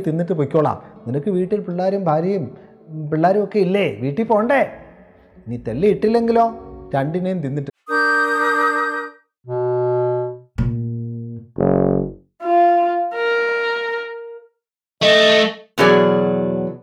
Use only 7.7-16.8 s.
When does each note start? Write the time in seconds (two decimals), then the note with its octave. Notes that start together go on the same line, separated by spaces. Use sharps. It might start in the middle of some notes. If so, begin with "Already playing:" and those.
7.88 D4 A#4 D#6 G6
9.47 B2
10.58 A#2
11.57 F#1
12.43 F4
13.15 A#4
15.02 A3 D#5
15.78 E2 B2 F#3 G#4 D5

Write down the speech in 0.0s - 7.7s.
തിന്നിട്ട് പൊയ്ക്കോളാം. നിനക്ക് വീട്ടിൽ പിള്ളേരും ഭാര്യയും പിള്ളേരും ഒക്കെ ഇല്ലേ? വീട്ടിൽ പോണ്ടേ? നീ തെള്ളി ഇട്ടില്ലെങ്കിലോ? രണ്ടിനെയും തിന്നിട്ട്